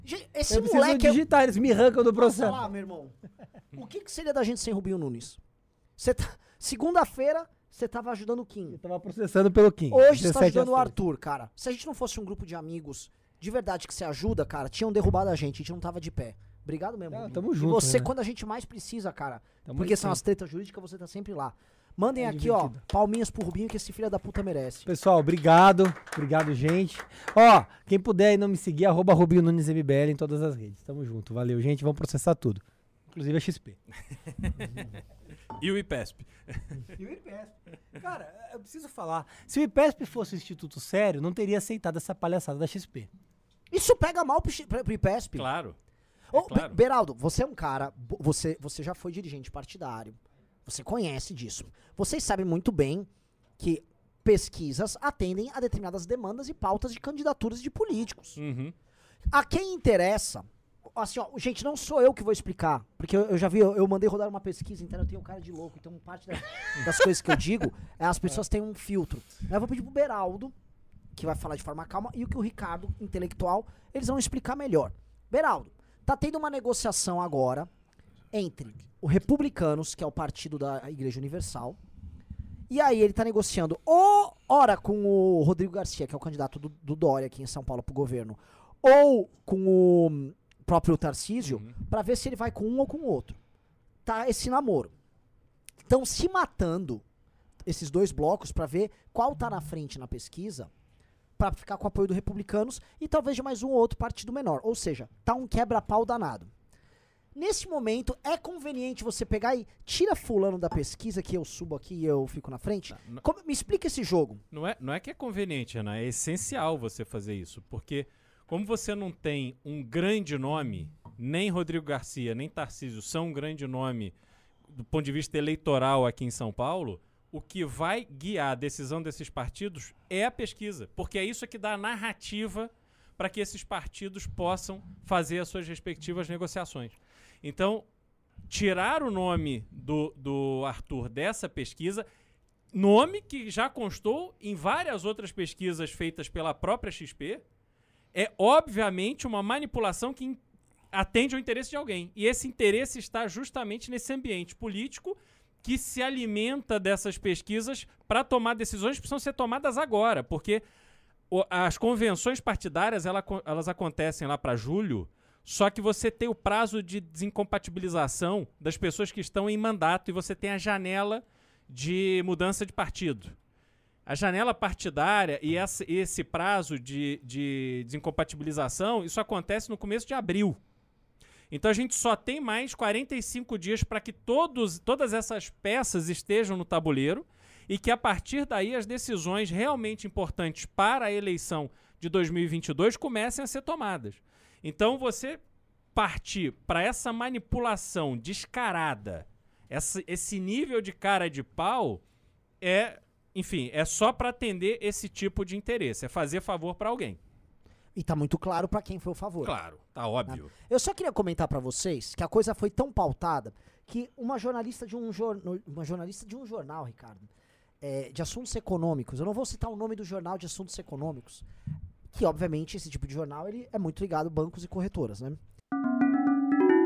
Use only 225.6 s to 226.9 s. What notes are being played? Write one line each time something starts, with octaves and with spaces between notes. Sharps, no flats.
C#4
B3
C#4
D4
C#4
D4
F#4
E4